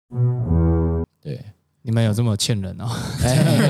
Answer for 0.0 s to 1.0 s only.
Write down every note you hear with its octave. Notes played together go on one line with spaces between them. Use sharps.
B2
E2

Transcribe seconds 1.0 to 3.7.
对。你们有这么欠人哦？哎，